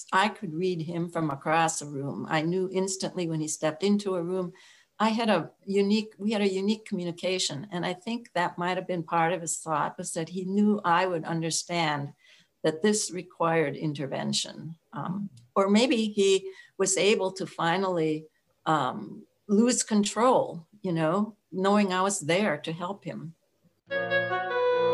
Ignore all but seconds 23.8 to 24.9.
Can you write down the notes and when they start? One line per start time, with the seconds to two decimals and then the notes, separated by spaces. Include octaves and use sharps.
23.89 A#2 F3 C#5
24.10 C#5
24.30 F#4
24.50 B4
24.69 A#2 F3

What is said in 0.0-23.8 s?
I could read him from across a room. I knew instantly when he stepped into a room. I had a unique, we had a unique communication. And I think that might have been part of his thought was that he knew I would understand that this required intervention. Um, or maybe he was able to finally um, lose control, you know, knowing I was there to help him.